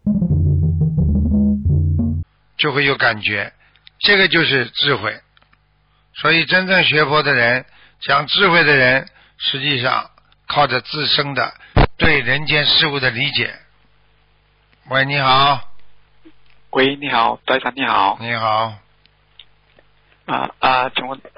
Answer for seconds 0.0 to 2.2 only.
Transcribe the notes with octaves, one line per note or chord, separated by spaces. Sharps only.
G#3
G3
F3
F2 D3 D#3
D3
D#3
D#3
D#2 D3 F3
G#3
G3
A#3
G#3
F2 D3
A#3